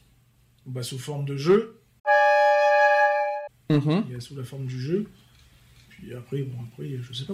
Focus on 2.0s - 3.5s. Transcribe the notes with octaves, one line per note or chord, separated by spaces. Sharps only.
D5 G#5